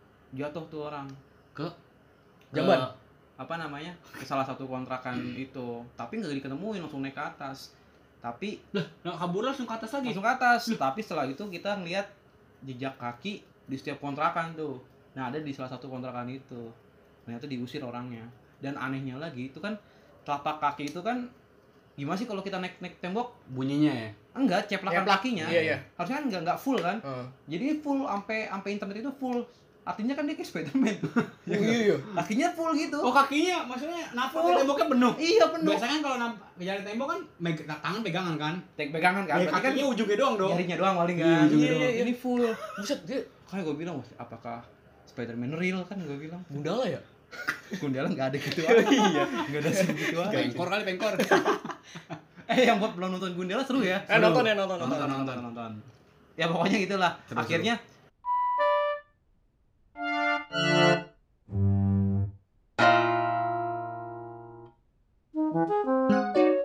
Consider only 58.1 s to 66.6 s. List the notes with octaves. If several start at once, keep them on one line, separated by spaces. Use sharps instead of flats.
B5
D5
D4 F5
D3 F3 D4 E5 F6 F#6
G2
A#2 E4 F4 D#5 F5
D#4
E3
G#4
C4
G#3 F#5
D#4 F#4 C#5 D5